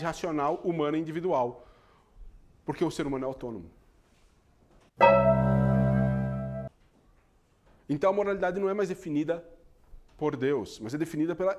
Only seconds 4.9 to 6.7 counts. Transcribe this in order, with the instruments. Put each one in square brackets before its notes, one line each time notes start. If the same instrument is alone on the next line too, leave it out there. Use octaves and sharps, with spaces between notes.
[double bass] C2 G3 [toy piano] C#5 A#5 [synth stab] E5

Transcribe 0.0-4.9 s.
racional humana individual. Porque o ser humano é autônomo.